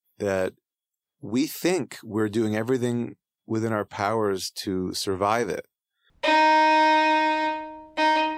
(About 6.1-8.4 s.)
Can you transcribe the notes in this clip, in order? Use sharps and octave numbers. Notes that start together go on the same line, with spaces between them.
D#4
D#4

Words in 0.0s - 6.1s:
that we think we're doing everything within our powers to survive it,